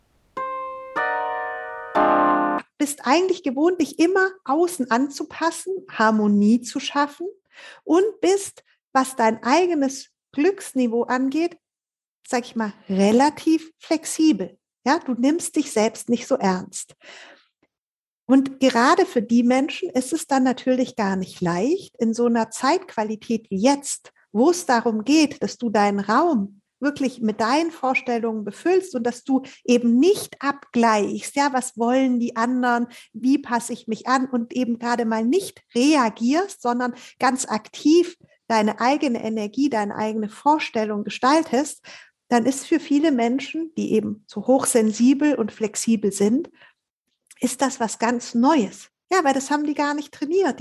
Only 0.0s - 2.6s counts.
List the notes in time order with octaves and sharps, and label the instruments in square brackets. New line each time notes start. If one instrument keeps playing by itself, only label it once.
[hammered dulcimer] C5
A#4 D5 D#5 F#5
F3 G#3 C4 D4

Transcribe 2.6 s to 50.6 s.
bist eigentlich gewohnt, dich immer außen anzupassen, Harmonie zu schaffen und bist, was dein eigenes Glücksniveau angeht, sag ich mal, relativ flexibel. Ja, du nimmst dich selbst nicht so ernst. Und gerade für die Menschen ist es dann natürlich gar nicht leicht, in so einer Zeitqualität wie jetzt, wo es darum geht, dass du deinen Raum wirklich mit deinen Vorstellungen befüllst und dass du eben nicht abgleichst, ja, was wollen die anderen, wie passe ich mich an und eben gerade mal nicht reagierst, sondern ganz aktiv deine eigene Energie, deine eigene Vorstellung gestaltest, dann ist für viele Menschen, die eben so hochsensibel und flexibel sind, ist das was ganz Neues. Ja, weil das haben die gar nicht trainiert.